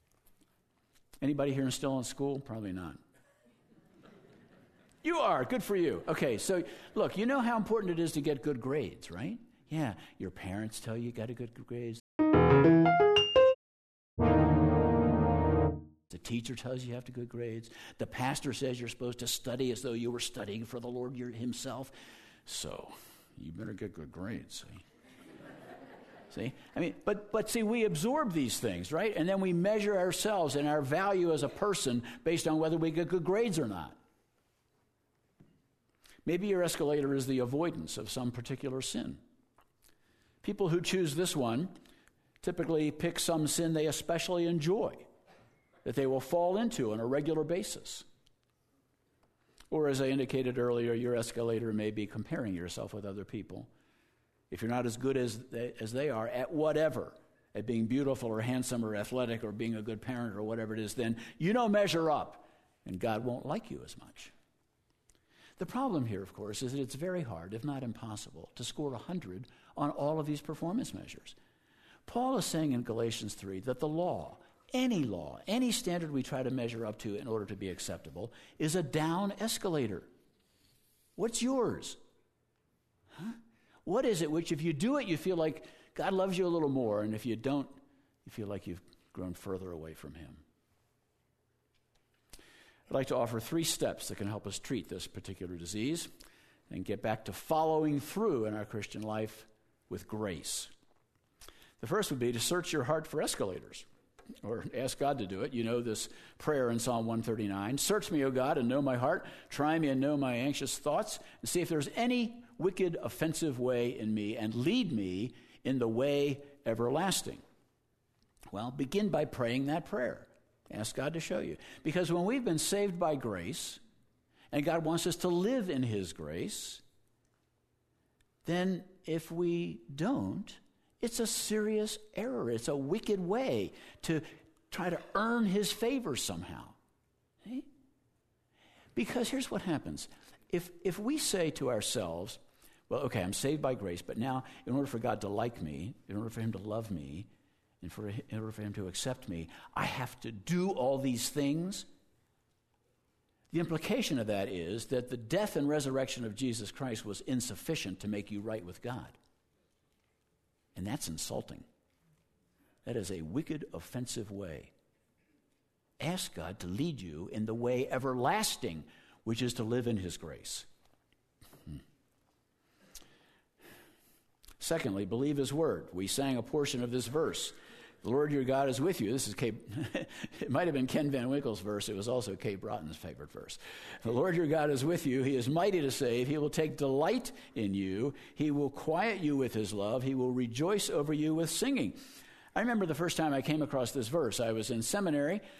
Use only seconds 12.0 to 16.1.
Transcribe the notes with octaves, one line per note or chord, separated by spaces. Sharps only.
D#4
E1
C#3
E3
F5
G#4
F7
C5
E2 A2 D3 D#3 A#3 D#4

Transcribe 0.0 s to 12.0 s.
Anybody here still in school? Probably not. You are. Good for you. Okay, so look, you know how important it is to get good grades, right? Yeah, your parents tell you you got to good grades.